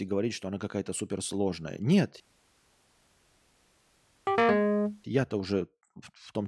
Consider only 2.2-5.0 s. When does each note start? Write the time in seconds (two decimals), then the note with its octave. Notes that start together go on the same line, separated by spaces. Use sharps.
4.27 G4
4.38 A#3
4.49 G#3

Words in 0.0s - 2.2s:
говорить, что она какая-то суперсложная. Нет,